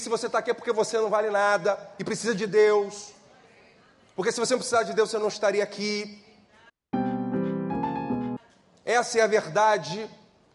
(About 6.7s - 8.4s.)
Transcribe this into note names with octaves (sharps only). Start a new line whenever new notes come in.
B2 G3 C4 G5
E3 G3 C4
C#3 F3 A#3 G#5
A5
G#5
B2 G#3 B3